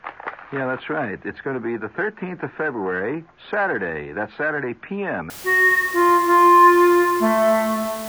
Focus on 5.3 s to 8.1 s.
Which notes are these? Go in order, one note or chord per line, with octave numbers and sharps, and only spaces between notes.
F#4
F4
F4
A3